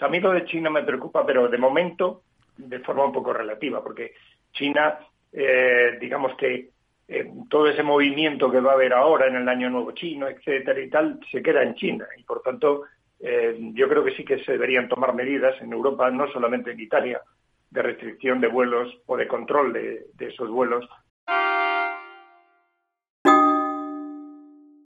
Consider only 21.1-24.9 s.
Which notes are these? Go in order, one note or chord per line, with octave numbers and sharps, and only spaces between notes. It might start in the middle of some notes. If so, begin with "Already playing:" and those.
D#4 F4 G4 F5
D4 F#4 D#5 G5 D#6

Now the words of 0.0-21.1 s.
A mí lo de China me preocupa, pero de momento de forma un poco relativa, porque China, eh, digamos que eh, todo ese movimiento que va a haber ahora en el Año Nuevo Chino, etcétera y tal, se queda en China. Y por tanto, eh, yo creo que sí que se deberían tomar medidas en Europa, no solamente en Italia, de restricción de vuelos o de control de, esos vuelos